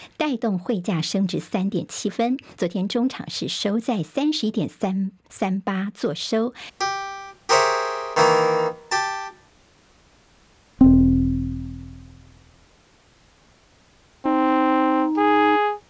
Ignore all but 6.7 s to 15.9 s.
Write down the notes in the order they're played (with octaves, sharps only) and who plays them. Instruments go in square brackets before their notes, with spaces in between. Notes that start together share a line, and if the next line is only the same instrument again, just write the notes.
[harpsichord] G4
G4 G#4 A#4 C5 C#5 E5
D#3 E3 A#3 A#4
G4 A5
[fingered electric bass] E1 C4
[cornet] C4 [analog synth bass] D#4
[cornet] G#4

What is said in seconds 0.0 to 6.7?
带动汇价升值三点七分。昨天中场是收在三十一点三三八做收，